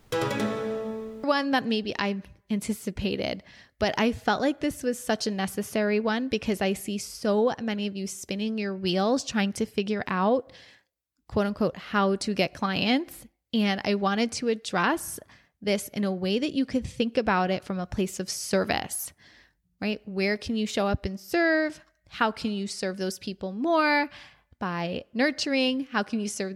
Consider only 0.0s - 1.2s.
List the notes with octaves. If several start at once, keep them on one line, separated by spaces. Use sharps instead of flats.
E3
C#3
C#4
A3